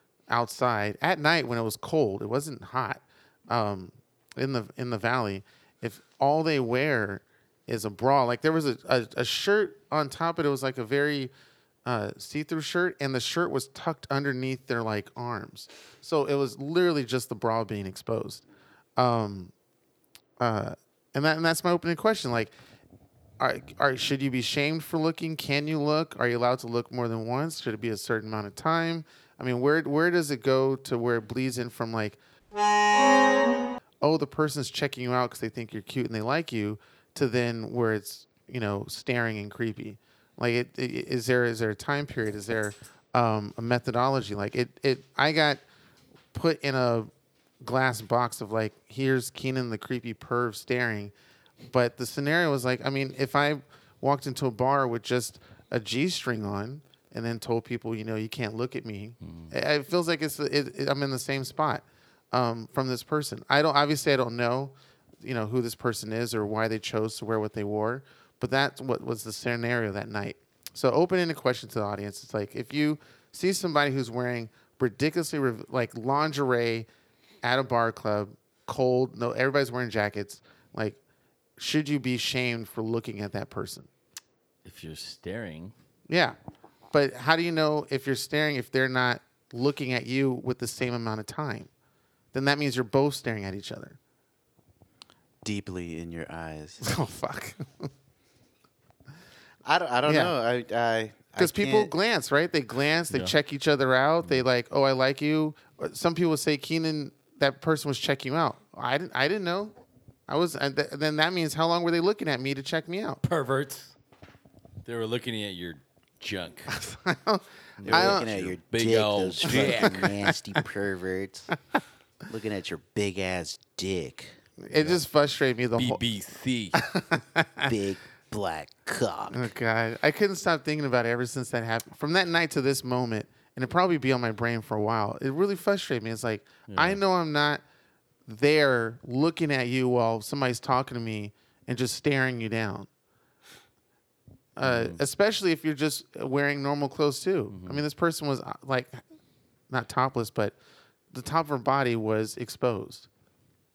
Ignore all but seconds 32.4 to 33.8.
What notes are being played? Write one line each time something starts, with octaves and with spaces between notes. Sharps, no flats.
G#3 G#4
C4 C#5 A#5
B3